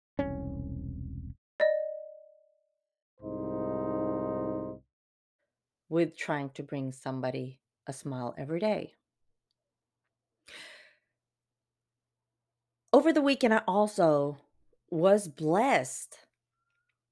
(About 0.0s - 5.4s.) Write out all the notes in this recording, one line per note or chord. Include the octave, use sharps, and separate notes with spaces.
E1 C2 C#4
D5 D#5
C2 G#2 D#4 C5